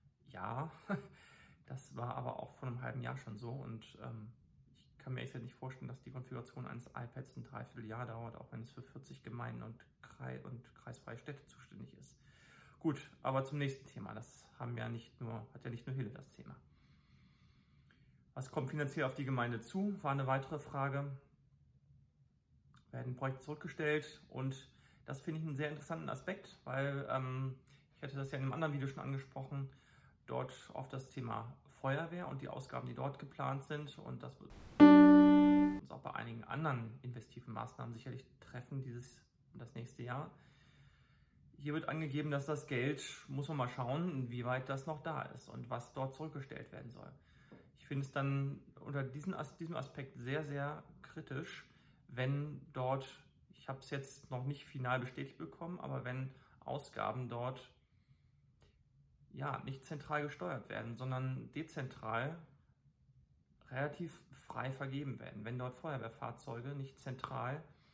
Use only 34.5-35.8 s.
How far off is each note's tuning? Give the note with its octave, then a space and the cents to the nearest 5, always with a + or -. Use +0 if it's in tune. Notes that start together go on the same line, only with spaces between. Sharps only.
F#3 +35 D4 -5